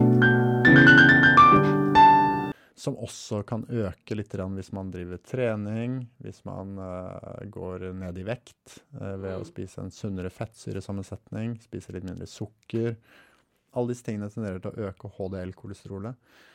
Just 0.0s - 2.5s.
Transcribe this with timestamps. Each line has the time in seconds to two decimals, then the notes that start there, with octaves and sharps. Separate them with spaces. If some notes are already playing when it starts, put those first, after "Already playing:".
Already playing: B2 A3 D4
0.22 G6
0.65 C#3 E3 B3 A6
0.76 G6
0.87 F#6
0.98 G6
1.09 A6
1.23 G6
1.37 D6
1.51 D3 G3 D4
1.95 A5